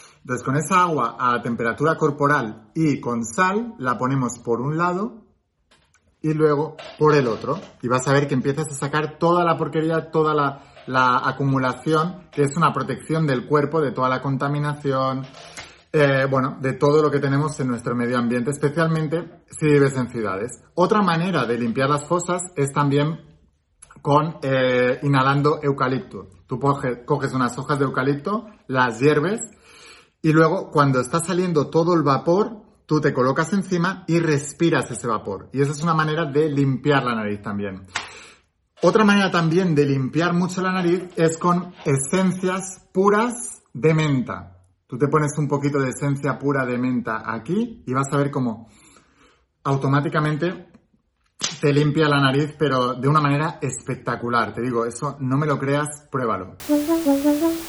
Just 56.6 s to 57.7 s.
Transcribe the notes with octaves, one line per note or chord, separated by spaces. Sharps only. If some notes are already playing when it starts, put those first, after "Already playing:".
D4
E4
C#4
D4
E4